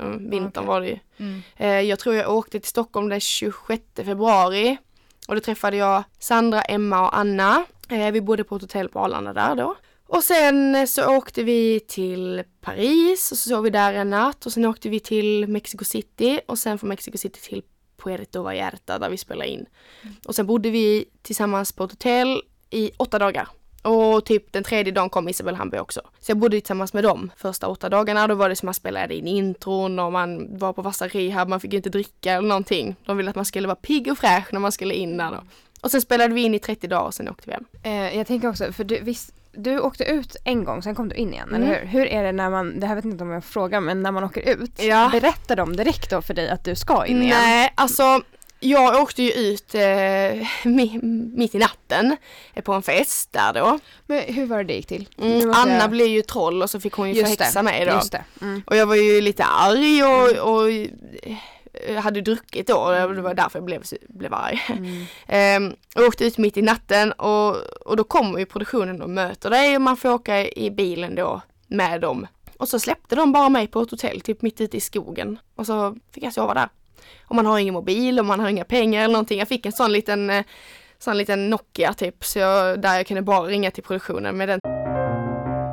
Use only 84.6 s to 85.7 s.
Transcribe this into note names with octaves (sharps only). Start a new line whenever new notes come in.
C2 D#5
C2
C5
A#2
C2
C2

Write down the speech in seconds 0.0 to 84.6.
Mm, vintern okay. var det ju. Mm. Eh, jag tror jag åkte till Stockholm den 26 februari och då träffade jag Sandra, Emma och Anna. Eh, vi bodde på ett hotell på Arlanda där då. Och sen eh, så åkte vi till Paris och så sov vi där en natt och sen åkte vi till Mexico City och sen från Mexico City till Puerto Vallarta där vi spelade in. Och sen bodde vi tillsammans på ett hotell i åtta dagar. Och typ den tredje dagen kom Isabel Hamberg också. Så jag bodde tillsammans med dem första åtta dagarna. Då var det som att man spelade in intron och man var på vassa rehab, man fick inte dricka eller någonting. De ville att man skulle vara pigg och fräsch när man skulle in där då. Och sen spelade vi in i 30 dagar och sen åkte vi hem. Eh, jag tänker också, för du, visst, du åkte ut en gång, sen kom du in igen, mm. eller hur? Hur är det när man, det här vet jag inte om jag frågar, men när man åker ut, ja. berättar de direkt då för dig att du ska in igen? Nej, alltså jag åkte ju ut eh, mitt i natten eh, på en fest där då. Men hur var det det gick till? Mm, Anna jag... blev ju troll och så fick hon ju förhäxa mig då. Mm. Och jag var ju lite arg och, och jag hade druckit då och det var därför jag blev, blev arg. Mm. ehm, och åkte ut mitt i natten och, och då kommer ju produktionen och möter dig och man får åka i bilen då med dem. Och så släppte de bara mig på ett hotell, typ mitt ute i skogen. Och så fick jag sova där. Och man har ingen mobil och man har inga pengar eller någonting. Jag fick en sån liten sån liten Nokia typ, så jag, där jag kunde bara ringa till produktionen med den